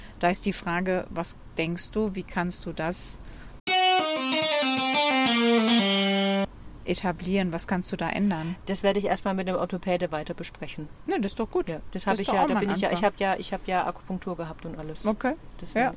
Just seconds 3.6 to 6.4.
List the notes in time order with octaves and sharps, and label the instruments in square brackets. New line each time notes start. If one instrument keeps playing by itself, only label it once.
[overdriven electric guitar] F#4
D#4
C4
D#4
D#4
D4
C4
C4
D4
C4
A#3
A3
A#3
G3